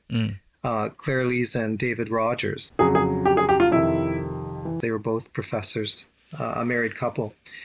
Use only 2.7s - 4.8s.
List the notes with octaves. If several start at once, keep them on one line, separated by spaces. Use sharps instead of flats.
F2 C#3 F#3 G#4
G#4
G4
G#4
G4
F4
F2 C3 D#3 E4
E3